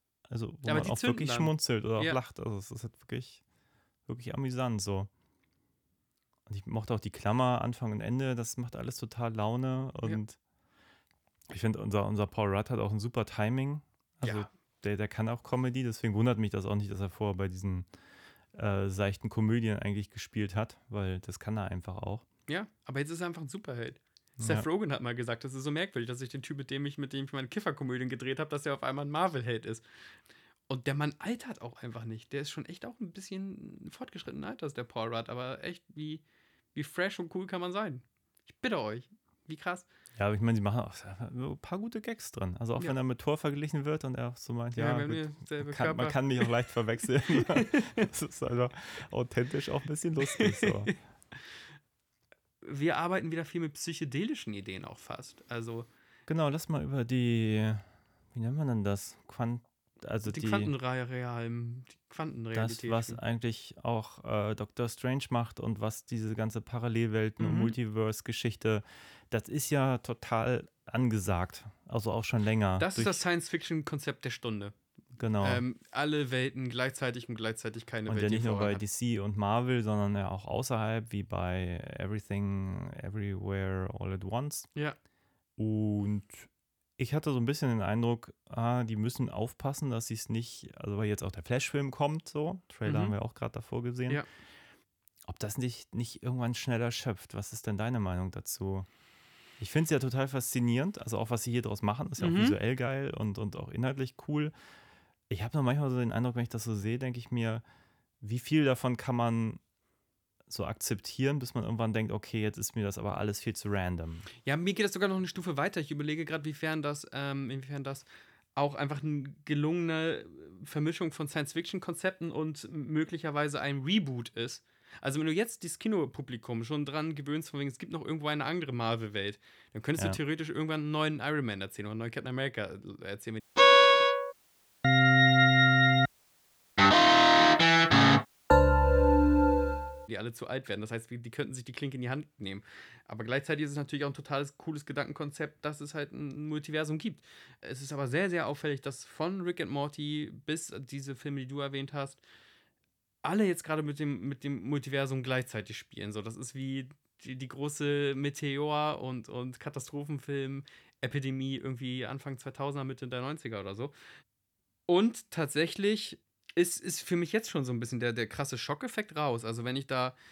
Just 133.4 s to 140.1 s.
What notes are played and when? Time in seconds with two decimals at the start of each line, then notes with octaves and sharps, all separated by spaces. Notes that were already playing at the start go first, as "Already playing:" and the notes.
133.57 B4 C#5
134.84 C3 F5 A#6
136.78 G2
136.91 D#4 F4
137.60 E3
137.91 A2 C#3
138.50 C#2 D4 B4 C5 A5 F6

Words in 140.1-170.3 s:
die alle zu alt werden. Das heißt, die könnten sich die Klinke in die Hand nehmen. Aber gleichzeitig ist es natürlich auch ein totales cooles Gedankenkonzept, dass es halt ein Multiversum gibt. Es ist aber sehr, sehr auffällig, dass von Rick and Morty bis diese Filme, die du erwähnt hast, alle jetzt gerade mit dem, mit dem Multiversum gleichzeitig spielen. So, das ist wie die, die große Meteor- und, und Katastrophenfilm-Epidemie irgendwie Anfang 2000er, Mitte der 90er oder so. Und tatsächlich ist, ist für mich jetzt schon so ein bisschen der, der krasse Schockeffekt raus. Also, wenn ich da